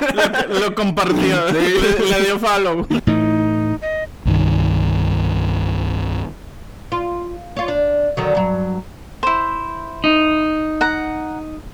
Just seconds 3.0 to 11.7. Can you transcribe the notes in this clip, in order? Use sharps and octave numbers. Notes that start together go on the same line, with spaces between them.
A2 E3 A3 D#4
D#5
C2 G2 D#3
F4
F4 C#5
D4
D3 D#3 F#3
G2 F#3
E4 C5
D#4
F#5 A#5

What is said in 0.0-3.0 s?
lo, lo compartió. le, le dio follow.